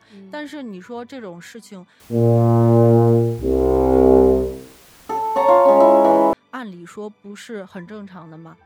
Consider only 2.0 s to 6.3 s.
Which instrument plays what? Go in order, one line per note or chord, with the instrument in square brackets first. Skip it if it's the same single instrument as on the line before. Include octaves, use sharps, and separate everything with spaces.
[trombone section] A#2
C2
[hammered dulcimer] A4
C#5 A5 A#5
F4
G#3 C#4
E4
E3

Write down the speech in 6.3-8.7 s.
按理说不是很正常的吗？